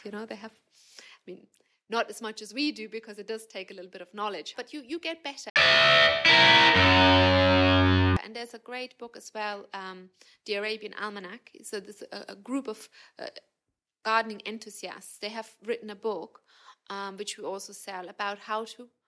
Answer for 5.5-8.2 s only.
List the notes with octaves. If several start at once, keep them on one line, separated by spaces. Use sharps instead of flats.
D5 E5
E4 A#4
F#2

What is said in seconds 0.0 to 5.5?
You know, they have, I mean, not as much as we do because it does take a little bit of knowledge, but you, you get better.